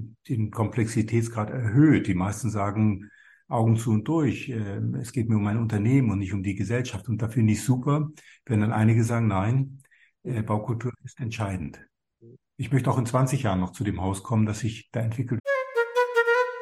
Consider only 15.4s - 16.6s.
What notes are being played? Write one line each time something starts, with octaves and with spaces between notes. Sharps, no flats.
C#5
C5
A#4
B4
A#4
A#4
B4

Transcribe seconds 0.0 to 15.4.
den Komplexitätsgrad erhöht. Die meisten sagen, Augen zu und durch. Ähm, es geht mir um mein Unternehmen und nicht um die Gesellschaft. Und da finde ich super, wenn dann einige sagen, nein, äh, Baukultur ist entscheidend. Ich möchte auch in 20 Jahren noch zu dem Haus kommen, das ich da entwickelt